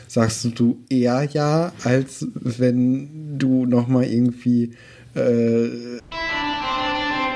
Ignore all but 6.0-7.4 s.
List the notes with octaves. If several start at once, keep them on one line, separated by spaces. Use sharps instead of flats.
E4
D4
D4
C4
D4
D4
C4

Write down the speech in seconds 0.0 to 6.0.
Sagst du eher ja, als wenn du nochmal irgendwie äh,